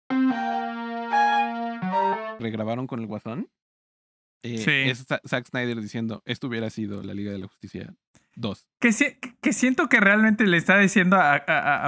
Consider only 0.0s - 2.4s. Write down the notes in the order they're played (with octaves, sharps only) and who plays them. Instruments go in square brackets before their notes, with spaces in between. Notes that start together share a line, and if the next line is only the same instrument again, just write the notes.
[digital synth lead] C4
[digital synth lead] A#3 [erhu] G5
[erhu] G#5
[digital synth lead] F#3
[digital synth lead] G3 [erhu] A#5
[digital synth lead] A3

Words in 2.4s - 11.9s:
regrabaron con el Guasón. eh, Sí. Es Za- Zack Snyder diciendo, esto hubiera sido la Liga de la Justicia 2. Que, si- que siento que realmente le está diciendo a, a- a-